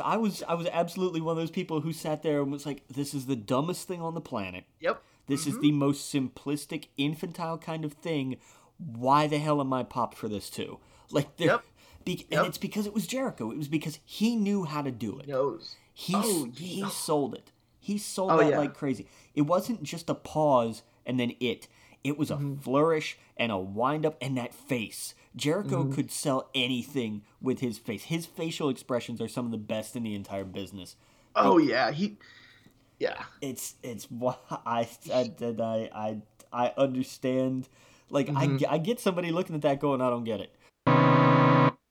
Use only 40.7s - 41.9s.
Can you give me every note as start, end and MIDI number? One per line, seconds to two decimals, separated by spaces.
40.87 41.69 48
40.87 41.69 51
40.87 41.69 59
40.87 41.69 61